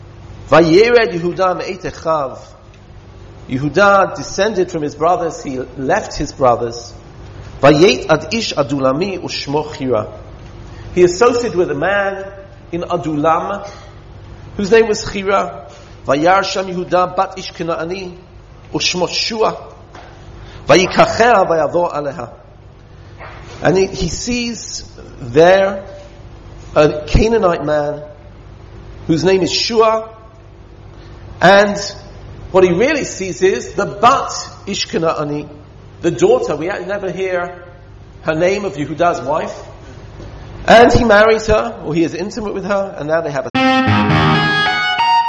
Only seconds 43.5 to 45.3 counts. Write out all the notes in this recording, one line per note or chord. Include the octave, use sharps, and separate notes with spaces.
C4
G#2
D#2
G#4
F#5
A#5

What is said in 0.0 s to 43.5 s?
Vayered Yehuda me'etechav. Yehuda descended from his brothers, he left his brothers. Vayet ad ish adulami ushmo chira. He associated with a man in Adulam whose name was Chira. Vayar Sham Yehuda bat ish Kena'ani ushmot Shua. Vayikachea vayavo aleha. And he, he sees there a Canaanite man whose name is Shua. And what he really sees is the bat Ishkana'ani, the daughter. We never hear her name of Yehuda's wife. And he marries her, or he is intimate with her, and now they have a